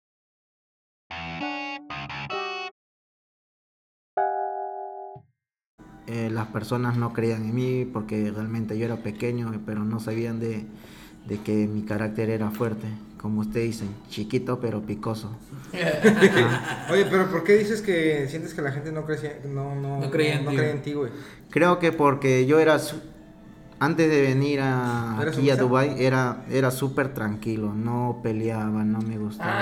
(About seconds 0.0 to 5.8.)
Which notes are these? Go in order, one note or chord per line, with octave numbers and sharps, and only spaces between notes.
E2
C#4 D4 F#5
C#2 D#6
C#2
F#4 G4 D#5 E6
G4 D#5 F5 F#5 G#5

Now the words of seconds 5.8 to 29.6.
eh, las personas no creían en mí porque realmente yo era pequeño, pero no sabían de, de que mi carácter era fuerte, como ustedes dicen, chiquito pero picoso. Oye, pero ¿por qué dices que sientes que la gente no creía, no, no, No creía en no ti, creía güey. en ti, güey? Creo que porque yo era, antes de venir a, ¿Eres aquí a? Dubai era, era súper tranquilo, no peleaba, no me gustaba.